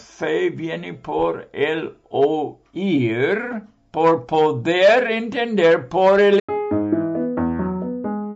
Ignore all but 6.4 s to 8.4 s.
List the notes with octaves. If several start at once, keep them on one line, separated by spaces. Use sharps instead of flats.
G#4
G#2
E3
B3
E2
F#3
B3
G#3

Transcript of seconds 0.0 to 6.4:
fe viene por el oír, por poder entender por el